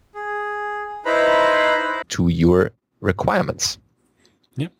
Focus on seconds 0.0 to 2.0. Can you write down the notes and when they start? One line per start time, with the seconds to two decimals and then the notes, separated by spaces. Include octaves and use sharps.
0.15 G#4
1.06 D#4 E4 B4 C5 A#5 B5